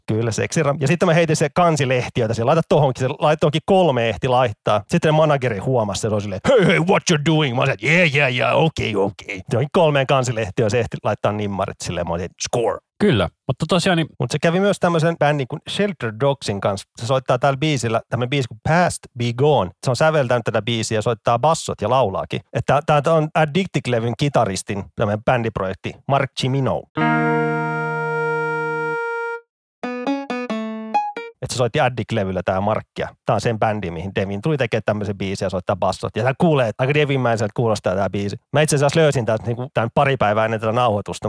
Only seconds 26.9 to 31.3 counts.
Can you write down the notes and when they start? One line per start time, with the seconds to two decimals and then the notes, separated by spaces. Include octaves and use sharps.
26.97 D#3 A#3 A#4
29.83 B3
30.07 C#4
30.30 B3
30.50 A3
30.94 G#5
31.17 A#4